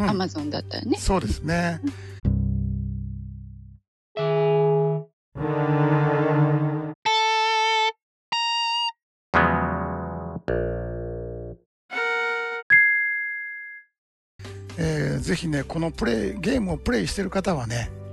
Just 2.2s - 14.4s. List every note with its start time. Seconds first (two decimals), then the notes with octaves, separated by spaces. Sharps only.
2.25 C2 G2
4.17 D#3 G#4 E5
5.37 D3 D#3
7.06 A4
8.33 A#5
9.34 E2 C#3 F3 F#3 G#3 B3
10.48 A#1
11.91 A#4 F#5
12.70 G#6 C7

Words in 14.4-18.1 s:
えーぜひね、このプレイ、ゲームをプレイしてる方はね、